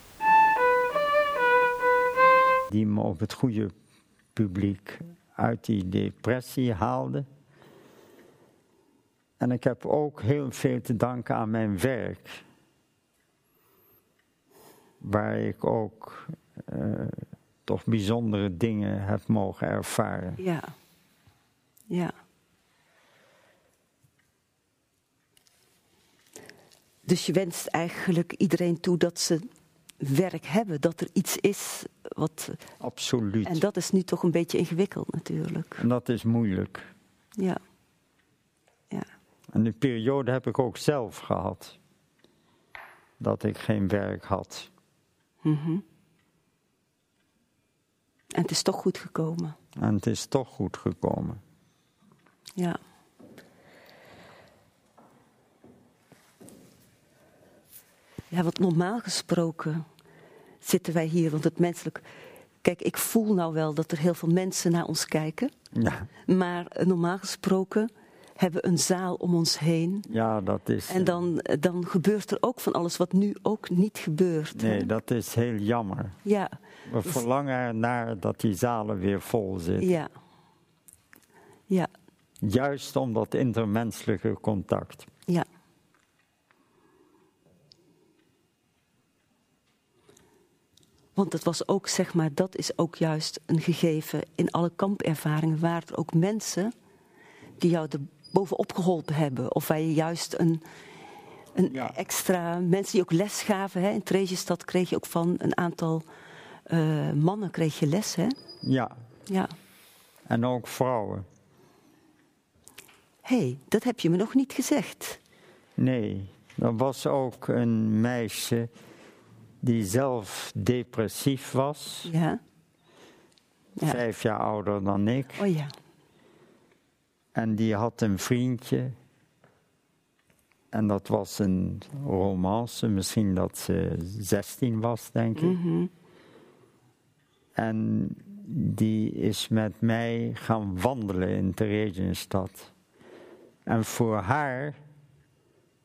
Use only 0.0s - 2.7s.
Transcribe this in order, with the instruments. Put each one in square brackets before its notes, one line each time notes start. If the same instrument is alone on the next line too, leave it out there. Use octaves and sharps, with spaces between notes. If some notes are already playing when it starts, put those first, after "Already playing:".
[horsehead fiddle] A5
B4
D5
B4
B4
C5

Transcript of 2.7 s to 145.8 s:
die me op het goede publiek uit die depressie haalden. En ik heb ook heel veel te danken aan mijn werk. Waar ik ook eh, toch bijzondere dingen heb mogen ervaren. ja, ja. Dus je wenst eigenlijk iedereen toe dat ze werk hebben, dat er iets is wat. Absoluut. En dat is nu toch een beetje ingewikkeld natuurlijk. En dat is moeilijk. Ja. Ja. En die periode heb ik ook zelf gehad. Dat ik geen werk had. En het is toch goed gekomen. En het is toch goed gekomen. Ja. Ja, want normaal gesproken zitten wij hier, want het menselijk. Kijk, ik voel nou wel dat er heel veel mensen naar ons kijken. Ja, Maar eh, normaal gesproken hebben we een zaal om ons heen. ja dat is. En dan, dan gebeurt er ook van alles wat nu ook niet gebeurt. hè? Nee, dat is heel jammer. Ja, We verlangen ernaar dat die zalen weer vol zitten. ja. Ja, Juist om dat intermenselijke contact. ja. Want het was ook, zeg maar, dat is ook juist een gegeven in alle kampervaringen. Waren er ook mensen die jou er bovenop geholpen hebben? Of je juist een, een Ja. extra. mensen die ook les gaven. Hè? In Theresienstad kreeg je ook van een aantal eh, mannen kreeg je les, hè? Ja, Ja. en ook vrouwen. Hé, hey, dat heb je me nog niet gezegd. Nee, er was ook een meisje die zelf depressief was. Ja. Ja. Vijf jaar ouder dan ik. Oh ja. En die had een vriendje. En dat was een romance, misschien dat ze 16 was, denk ik. En die is met mij gaan wandelen in Theresienstad. En voor haar